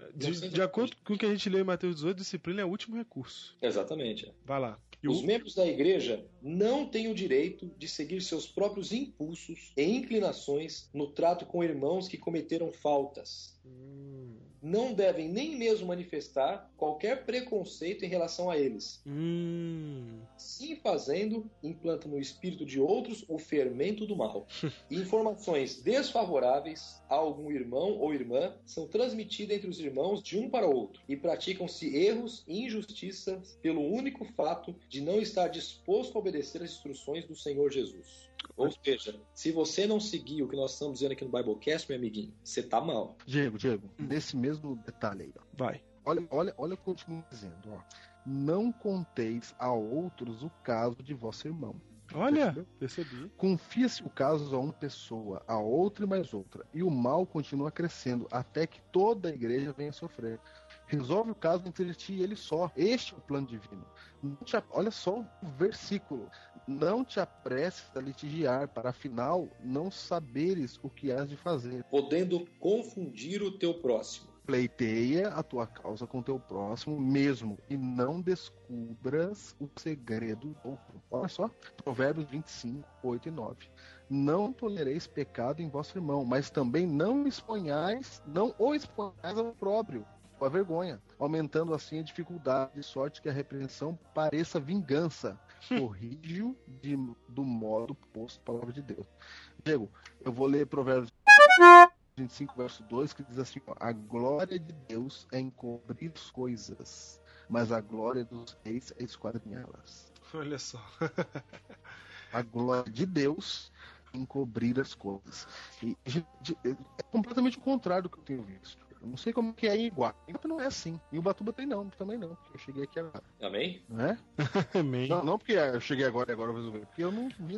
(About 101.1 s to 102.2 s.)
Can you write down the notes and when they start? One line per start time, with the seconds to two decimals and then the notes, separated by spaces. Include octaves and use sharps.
101.28 G#5
101.39 D5
101.49 F#5
101.60 F4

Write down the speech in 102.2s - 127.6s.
25, verso 2, que diz assim: ó, A glória de Deus é encobrir as coisas, mas a glória dos reis é esquadrinhá-las. Olha só. A glória de Deus é encobrir as coisas. E é completamente o contrário do que eu tenho visto. Eu não sei como que é em. Iguá não é assim. E o Batuba tem não, também não. porque Eu cheguei aqui agora. Amém? Não é? Amém. Não, não porque eu cheguei agora e agora eu vou resolver. Porque eu não vi